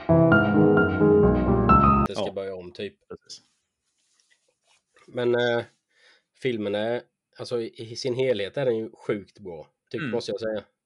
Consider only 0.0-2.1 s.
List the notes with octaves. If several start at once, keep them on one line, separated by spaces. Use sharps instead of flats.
C3 E3
G#2 F6
D#3 G#3 B3
F#2 F6
D#3 G#3
B1
A#2 G3
C#2 E6
D#6